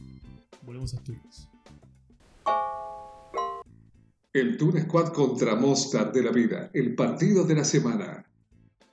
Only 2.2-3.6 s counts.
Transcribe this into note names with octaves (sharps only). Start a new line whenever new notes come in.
G#4 C5 E5 G#5 C#6
G4 A#4 F5 C6